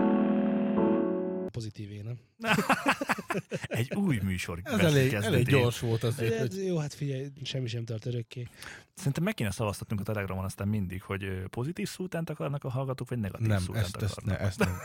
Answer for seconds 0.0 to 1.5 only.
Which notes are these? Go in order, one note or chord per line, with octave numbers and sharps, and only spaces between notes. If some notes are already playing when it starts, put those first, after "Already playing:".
Already playing: F#3 G#3 A3 B3 C#4 E4
F#3 A3 C#4 E4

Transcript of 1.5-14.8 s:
pozitív én, nem? Egy új műsor Ez elég, elég gyors volt De, azért, hogy de, jó, hát figyelj, semmi sem tart örökké. Szerintem meg kéne szavaztatnunk a Telegramon aztán mindig, hogy pozitív szultánt akarnak a hallgatók, vagy negatív nem, szultánt ezt, ezt, akarnak. ne, ezt nem,